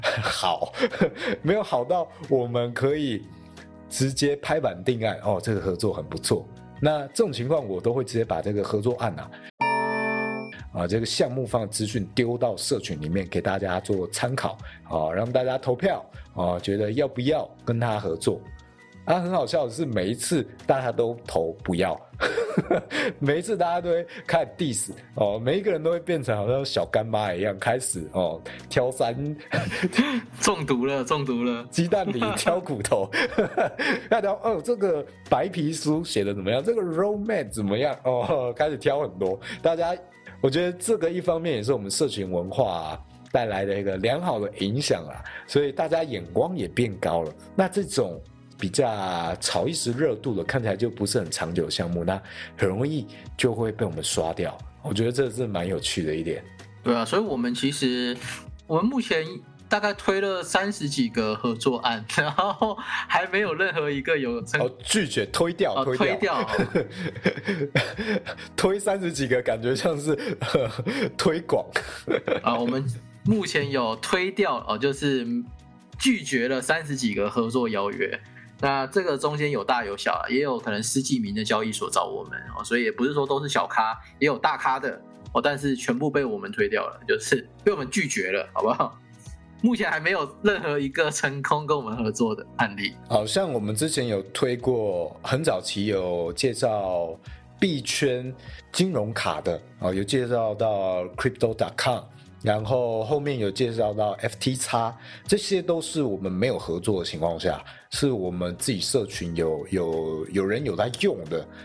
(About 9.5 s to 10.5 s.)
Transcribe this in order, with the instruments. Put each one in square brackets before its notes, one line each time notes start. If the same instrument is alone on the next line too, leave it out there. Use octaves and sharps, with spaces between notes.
[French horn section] C3 A3 [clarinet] D5 [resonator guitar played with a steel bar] A#5 [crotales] D7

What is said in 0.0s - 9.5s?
好，没有好到我们可以直接拍板定案哦，这个合作很不错。那这种情况，我都会直接把这个合作案啊，